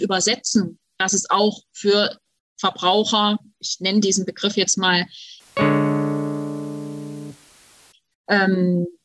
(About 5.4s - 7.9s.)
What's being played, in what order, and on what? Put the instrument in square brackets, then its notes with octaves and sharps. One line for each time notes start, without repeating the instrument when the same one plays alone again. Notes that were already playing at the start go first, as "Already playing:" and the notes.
[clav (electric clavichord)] D3 G#3 C#5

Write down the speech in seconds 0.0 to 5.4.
übersetzen, dass es auch für Verbraucher, ich nenne diesen Begriff jetzt mal